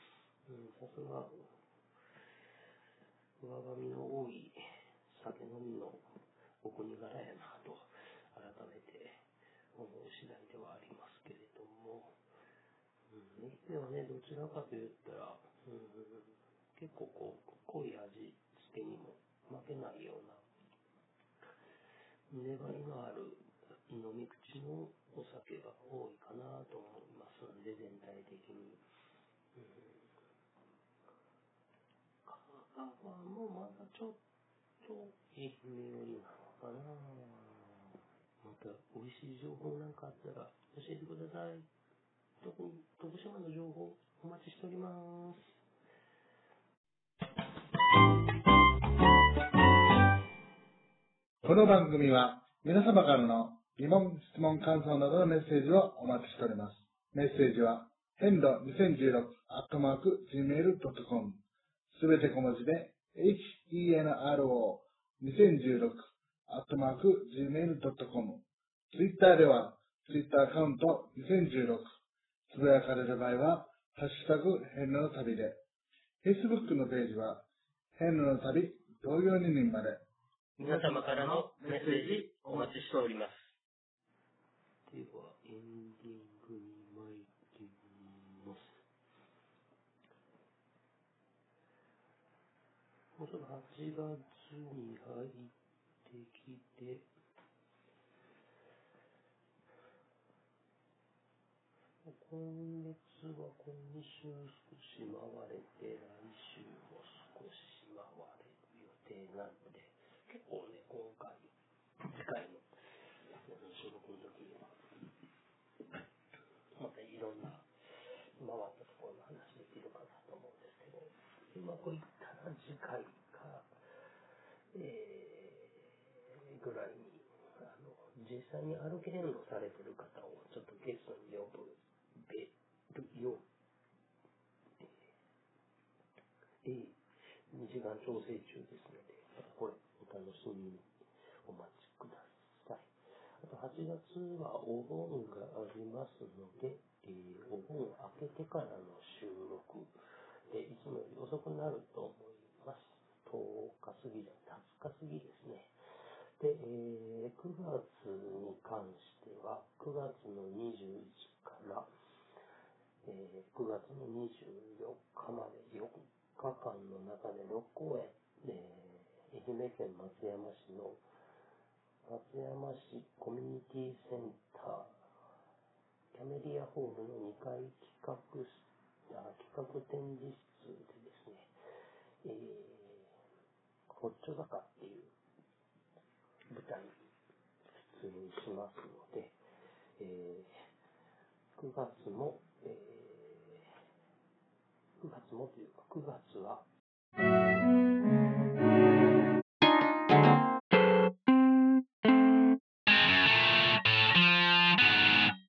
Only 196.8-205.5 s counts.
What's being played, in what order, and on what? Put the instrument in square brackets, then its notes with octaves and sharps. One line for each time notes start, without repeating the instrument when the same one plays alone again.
[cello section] F#2 A2 F#4 E5
B3
C#3 G#3 A3
A2 C#3 D4 D#4 F#4
[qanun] D4 D#4 F4 G#5
D#4
D3 F#3 G#3
A#3 C4
[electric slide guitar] F#3 G#4 A4 B4 C5
C4
A3 C4
[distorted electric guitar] G#3 C4
F#2
A#2 A3
A2 A4
F3
G#2 B3